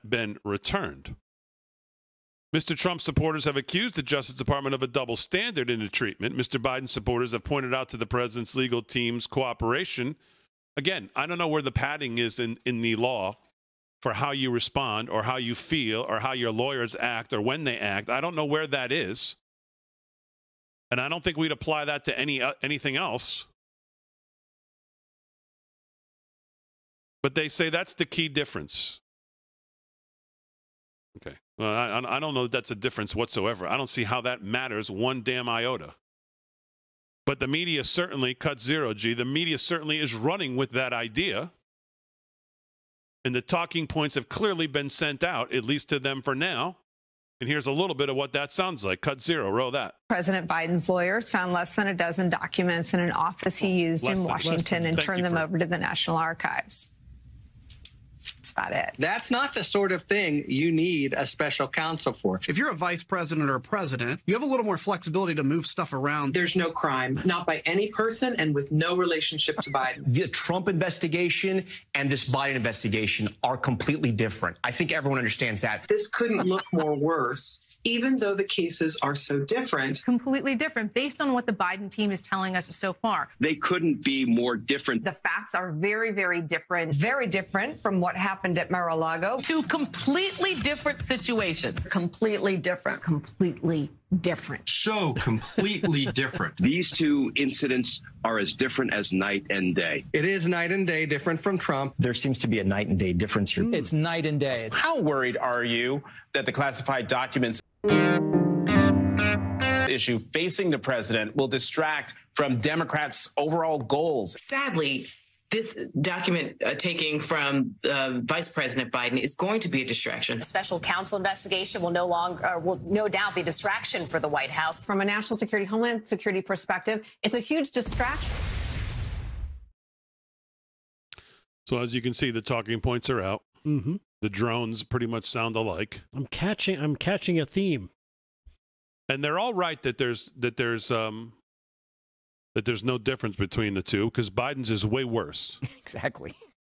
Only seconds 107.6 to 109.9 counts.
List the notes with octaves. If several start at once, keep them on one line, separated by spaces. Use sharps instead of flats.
G#3
D#3 F3 G3
D3 F3
F2 G#3
G2 G3
G#3
C4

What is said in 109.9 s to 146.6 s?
issue facing the president will distract from Democrats' overall goals? Sadly, this document uh, taking from uh, Vice President Biden is going to be a distraction. A special counsel investigation will no longer, uh, will no doubt be a distraction for the White House. From a national security, homeland security perspective, it's a huge distraction. So as you can see, the talking points are out. Mm-hmm. The drones pretty much sound alike. I'm catching. I'm catching a theme. and they're all right that there's that there's um that there's no difference between the two because Biden's is way worse, Exactly.